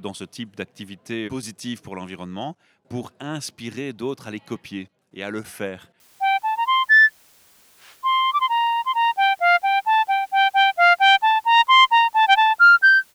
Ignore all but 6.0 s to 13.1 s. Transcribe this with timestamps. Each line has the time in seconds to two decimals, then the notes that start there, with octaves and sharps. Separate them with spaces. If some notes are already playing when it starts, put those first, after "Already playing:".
6.21 G5
6.43 A5
6.57 A#5
6.67 C6
6.89 A6
8.04 C6
8.33 D6
8.41 C6
8.49 A#5
8.86 C6
8.95 A#5
9.17 G5
9.40 F5
9.63 G5
9.86 A5
10.08 G5
10.32 G5
10.54 G5
10.77 F5
11.00 G5
11.22 A5
11.45 A#5
11.68 C6
11.91 A#5
12.14 A5
12.28 G5
12.37 A5
12.60 F6
12.82 G6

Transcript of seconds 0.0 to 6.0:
dans ce type d'activité positive pour l'environnement, pour inspirer d'autres à les copier et à le faire.